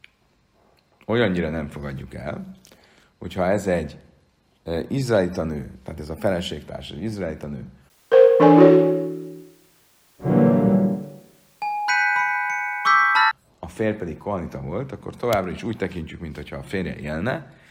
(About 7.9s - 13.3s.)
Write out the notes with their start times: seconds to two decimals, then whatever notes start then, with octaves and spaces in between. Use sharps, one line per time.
8.12 A#4 C5
8.40 E3 D4 A4 D5 G#5
8.56 E4 F#4 C#5
10.24 A#2 D3 E3 F#3 G3 A#3
11.62 G#5
11.88 B5 F#6 G6 B6 C#7 D#7
12.16 B5 C#7
12.50 C#7
12.85 C#6 D6 E6 G6 B6
13.15 A5 B5 E6 F6 A6 A#6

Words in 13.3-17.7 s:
a férj pedig kohanita volt, akkor továbbra is úgy tekintjük, mintha a férje élne,